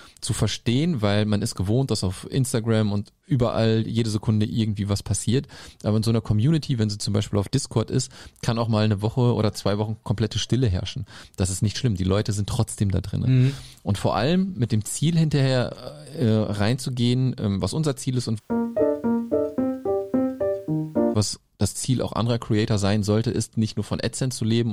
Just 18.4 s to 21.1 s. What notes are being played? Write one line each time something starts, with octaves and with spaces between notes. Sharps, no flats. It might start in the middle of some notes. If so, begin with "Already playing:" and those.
A#3
D4 A4 D#5
A#3
D4 A4 D#5
C4
G4 D5
C4
G4 D5
D#3
A#3 D4 F4